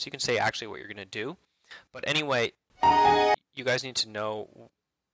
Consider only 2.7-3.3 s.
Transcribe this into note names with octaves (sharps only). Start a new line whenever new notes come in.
G#4 D#5 F#5 A#5
G#5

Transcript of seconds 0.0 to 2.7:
So you can say actually what you're going to do. But anyway,